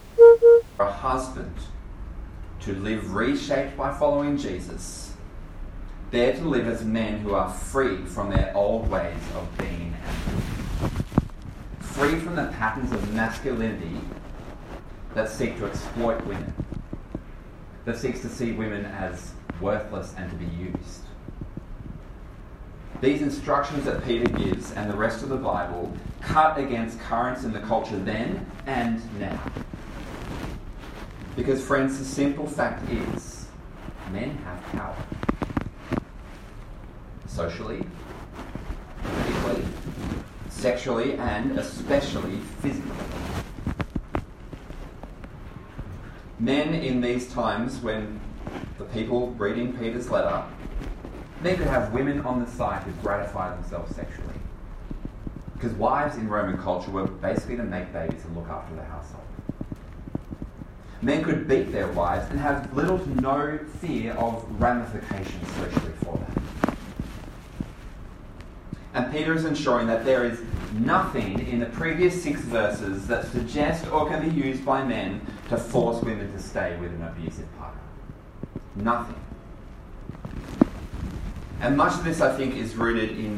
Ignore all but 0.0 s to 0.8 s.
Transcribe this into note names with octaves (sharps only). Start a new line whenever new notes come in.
A#4
A#4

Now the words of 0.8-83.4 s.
a husband to live reshaped by following Jesus, they're to live as men who are free from their old ways of being and. Free from the patterns of masculinity that seek to exploit women, that seeks to see women as worthless and to be used. These instructions that Peter gives and the rest of the Bible cut against currents in the culture then and now. Because, friends, the simple fact is men have power. Socially, politically, sexually, and especially physically. Men in these times, when the people reading Peter's letter men could have women on the side who gratify themselves sexually. Because wives in Roman culture were basically to make babies and look after the household. Men could beat their wives and have little to no fear of ramifications socially for that. And Peter is ensuring that there is nothing in the previous six verses that suggests or can be used by men to force women to stay with an abusive partner. Nothing. And much of this, I think, is rooted in